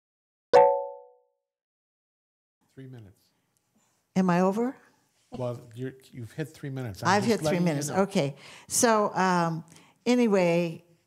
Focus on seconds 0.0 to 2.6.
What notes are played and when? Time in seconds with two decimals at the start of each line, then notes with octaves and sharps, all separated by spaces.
0.54 B4 C#5 F#5 A5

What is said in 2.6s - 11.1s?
Three minutes. Am I over? Well, you have hit three minutes. i have hit three minutes. You know. Okay. So um, anyway,